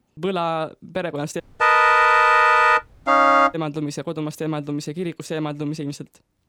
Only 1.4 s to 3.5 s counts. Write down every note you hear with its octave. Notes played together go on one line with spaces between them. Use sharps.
A#4 B4 D#5 A5
C#4 D#4 F5